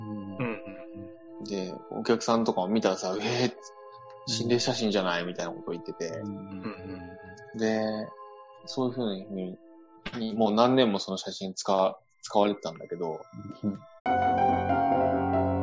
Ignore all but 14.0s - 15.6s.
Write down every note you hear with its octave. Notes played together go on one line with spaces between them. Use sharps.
F#1 F#5
F#5
F#1
G5
F#1 F#5
F#2 F5
F#1 F5
E5
F#2
F#2 E5